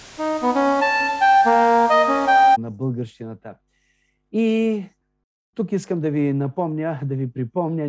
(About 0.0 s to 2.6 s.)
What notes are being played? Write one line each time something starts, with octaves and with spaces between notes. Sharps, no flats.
D#4
B3
C#4
A5
G5
A#3
D#5
C#4
G5